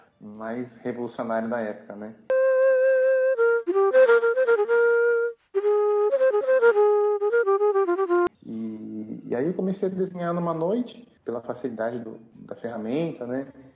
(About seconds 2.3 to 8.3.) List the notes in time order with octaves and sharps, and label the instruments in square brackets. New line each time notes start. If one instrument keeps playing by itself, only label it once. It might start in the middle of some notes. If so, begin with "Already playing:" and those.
Already playing: [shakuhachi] C5
A#4
F4
G4
C5
A#4
A#4
C5
A#4
G#4
A#4
G4
G#4
C#5
C5
G#4
C#5
C5
A#4
G#4
G#4
A#4
G4
G#4
G4
F4
G4
F4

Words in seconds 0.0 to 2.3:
mais revolucionária da época, né?